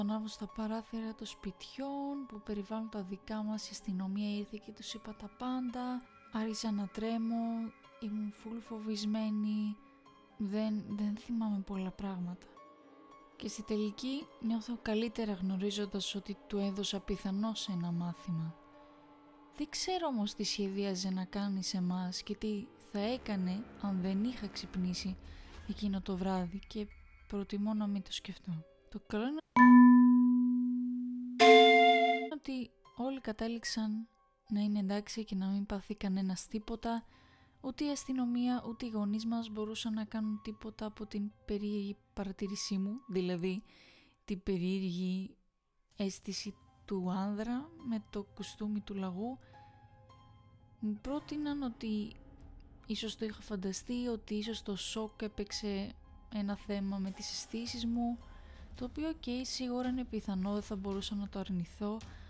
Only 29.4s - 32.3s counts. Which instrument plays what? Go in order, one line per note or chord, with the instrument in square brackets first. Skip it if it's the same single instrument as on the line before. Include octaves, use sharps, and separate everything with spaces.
[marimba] B3 A6
[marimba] C4 A4 [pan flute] F5